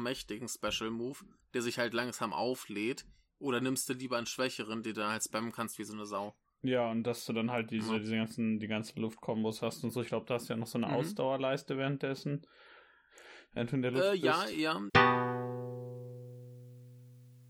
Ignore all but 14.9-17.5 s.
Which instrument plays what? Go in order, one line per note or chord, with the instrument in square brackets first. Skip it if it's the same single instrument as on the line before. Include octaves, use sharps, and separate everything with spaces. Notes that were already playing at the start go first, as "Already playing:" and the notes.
[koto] B2 B3 F#4 G4 D#5 A5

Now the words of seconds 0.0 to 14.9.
mächtigen Special Move, der sich halt langsam auflädt, oder nimmst du lieber einen schwächeren, den du halt spammen kannst wie so eine Sau? Ja, und dass du dann halt diese, Ja. diese ganzen, die ganzen Luftkombos hast und so. Ich glaube, da hast du ja noch so eine Mhm. Ausdauerleiste währenddessen. In der Luft Äh, ja, ja.